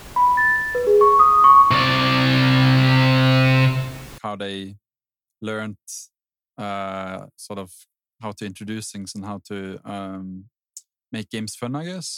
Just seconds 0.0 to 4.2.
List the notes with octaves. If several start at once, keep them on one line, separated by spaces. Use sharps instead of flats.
B5
A6
B4
G#4
C#6
D#6
C#6
C3 D5